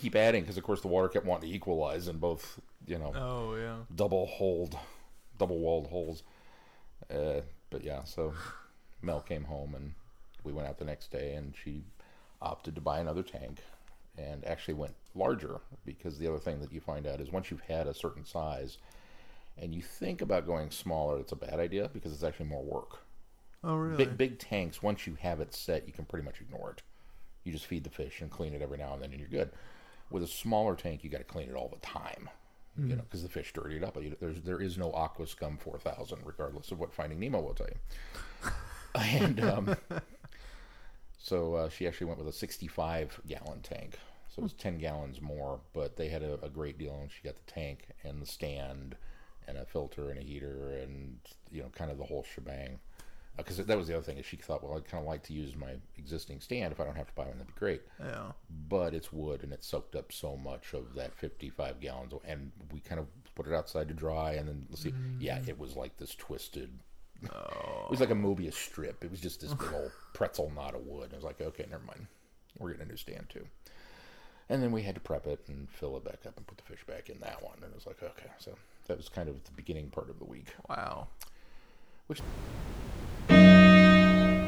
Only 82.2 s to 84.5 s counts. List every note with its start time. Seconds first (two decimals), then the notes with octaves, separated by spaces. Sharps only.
83.29 F#2 D#4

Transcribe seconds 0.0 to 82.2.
keep adding because, of course, the water kept wanting to equalize in both, you know, Oh, yeah. double holed, double walled holes. Uh, but yeah, so Mel came home and we went out the next day and she opted to buy another tank and actually went larger because the other thing that you find out is once you've had a certain size and you think about going smaller, it's a bad idea because it's actually more work. Oh, really? Big big tanks, once you have it set, you can pretty much ignore it. You just feed the fish and clean it every now and then, and you're good. With a smaller tank, you got to clean it all the time. You know, because the fish dirty it up. There's there is no Aqua Scum 4000, regardless of what Finding Nemo will tell you. and um, So uh, she actually went with a 65 gallon tank. So it was 10 gallons more, but they had a, a great deal, and she got the tank and the stand and a filter and a heater and you know kind of the whole shebang. Uh, because that was the other thing is she thought, well, I'd kind of like to use my existing stand if I don't have to buy one. That'd be great. Yeah. but it's wood and it soaked up so much of that 55 gallons and we kind of put it outside to dry and then let's see yeah mm. it was like this twisted it was oh. like a mobius strip. It was just this big old pretzel knot of wood. And i was like okay never mind. We're getting a new stand too. And then we had to prep it and fill it back up and put the fish back in that one. And it was like okay so that was kind of the beginning part of the week Wow. which